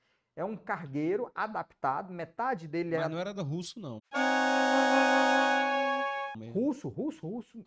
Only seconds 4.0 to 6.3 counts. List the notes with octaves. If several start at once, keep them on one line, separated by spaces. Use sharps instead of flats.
C4 D#4 C#5 F#5 G#5